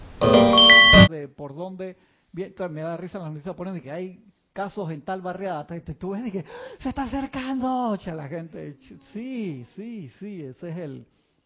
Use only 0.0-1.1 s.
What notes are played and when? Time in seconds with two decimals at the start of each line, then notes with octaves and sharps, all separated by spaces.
0.22 E2 A2
0.34 G3 A#3 C6
0.53 C#6 G7
0.70 B6
0.93 G#1 F#3 G#3 D4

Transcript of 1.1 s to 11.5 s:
de por donde... Me da risa las noticias ponen que hay casos en tal barriada. Tú ves que se está acercando. la gente, sí, sí, sí, ese es el...